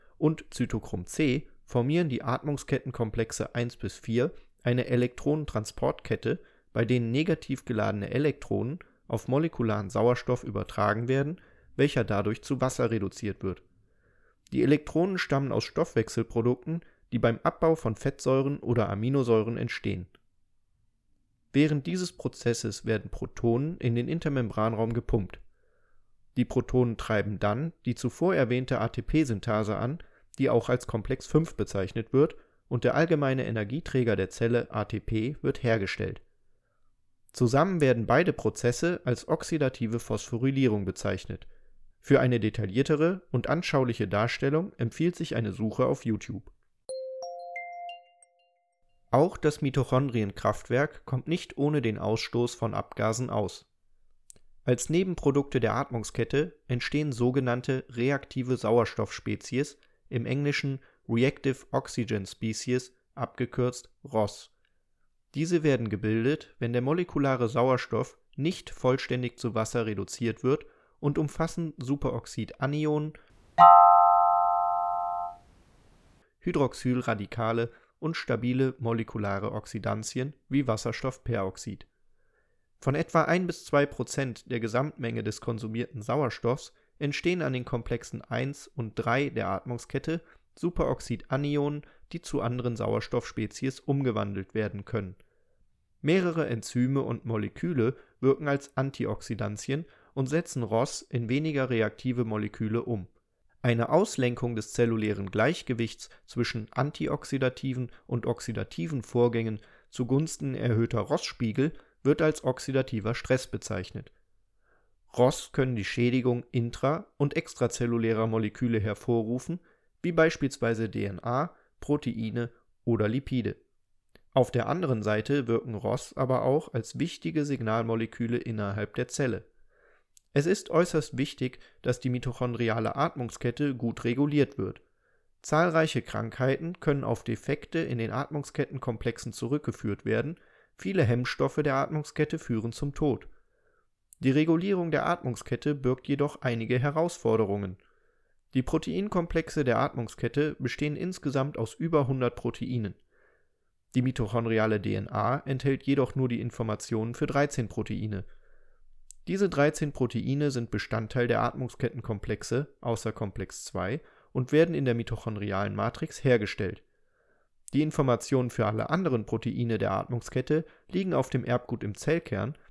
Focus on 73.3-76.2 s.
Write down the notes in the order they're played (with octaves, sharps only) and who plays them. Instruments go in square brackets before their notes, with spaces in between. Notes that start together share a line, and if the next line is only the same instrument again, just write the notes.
[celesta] F5 G5 A5 C6 D#6 E6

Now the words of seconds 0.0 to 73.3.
und Zytochrom c formieren die Atmungskettenkomplexe 1 bis 4 eine Elektronentransportkette bei denen negativ geladene Elektronen auf molekularen Sauerstoff übertragen werden, welcher dadurch zu Wasser reduziert wird. Die Elektronen stammen aus Stoffwechselprodukten, die beim Abbau von Fettsäuren oder Aminosäuren entstehen. Während dieses Prozesses werden Protonen in den Intermembranraum gepumpt. Die Protonen treiben dann die zuvor erwähnte ATP-Synthase an, die auch als Komplex 5 bezeichnet wird, und der allgemeine Energieträger der Zelle ATP wird hergestellt. Zusammen werden beide Prozesse als oxidative Phosphorylierung bezeichnet. Für eine detailliertere und anschauliche Darstellung empfiehlt sich eine Suche auf YouTube. Auch das Mitochondrienkraftwerk kommt nicht ohne den Ausstoß von Abgasen aus. Als Nebenprodukte der Atmungskette entstehen sogenannte reaktive Sauerstoffspezies, im Englischen Reactive Oxygen Species, abgekürzt ROS. Diese werden gebildet, wenn der molekulare Sauerstoff nicht vollständig zu Wasser reduziert wird und umfassen Superoxidanionen,